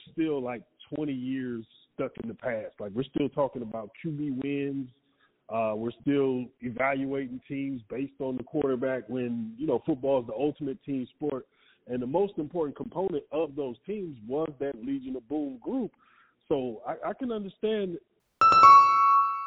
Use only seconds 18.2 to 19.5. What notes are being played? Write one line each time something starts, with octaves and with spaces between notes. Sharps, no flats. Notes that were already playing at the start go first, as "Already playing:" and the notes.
E6
E6
C#6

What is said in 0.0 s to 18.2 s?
still like 20 years stuck in the past. Like, we're still talking about QB wins. Uh, we're still evaluating teams based on the quarterback when, you know, football is the ultimate team sport. And the most important component of those teams was that Legion of Boom group. So I, I can understand,